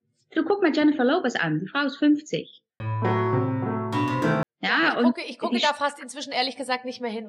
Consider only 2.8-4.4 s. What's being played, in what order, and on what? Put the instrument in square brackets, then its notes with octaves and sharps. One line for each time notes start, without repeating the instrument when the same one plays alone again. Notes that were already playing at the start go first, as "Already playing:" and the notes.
Already playing: [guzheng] A2
[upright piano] F#3 A3
C3
F#3 A3
[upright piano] G2 [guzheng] B2
[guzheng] C3
[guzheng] D#3 [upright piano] E3 A3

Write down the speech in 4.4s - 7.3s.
Ja, ich und gucke, ich gucke die- da fast inzwischen ehrlich gesagt nicht mehr hin,